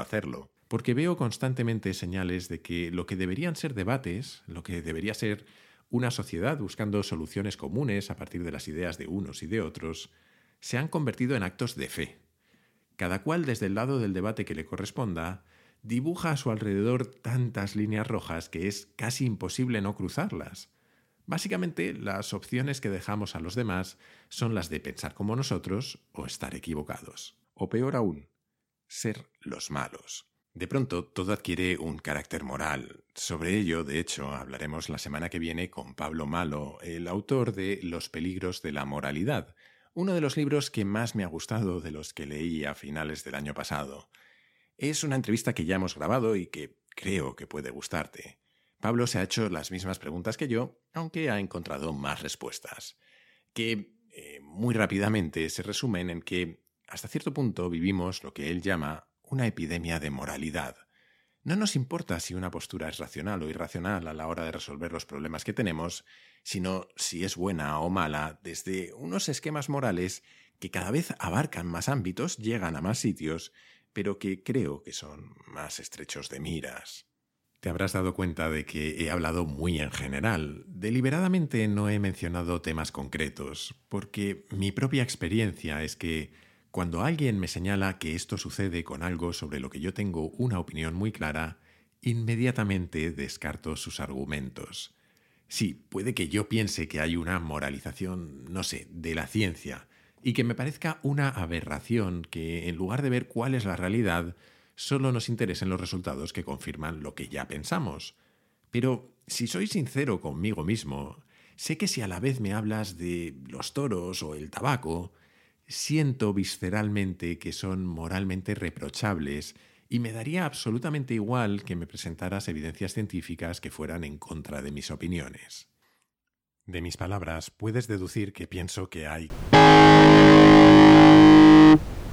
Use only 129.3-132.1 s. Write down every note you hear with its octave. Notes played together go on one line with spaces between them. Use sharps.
D#3 G#4